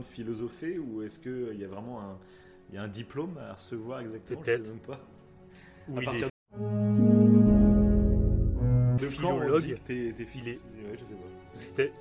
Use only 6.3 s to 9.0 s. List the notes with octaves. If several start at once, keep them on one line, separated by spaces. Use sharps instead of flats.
A2 G#3
A#3
E1 A1
B2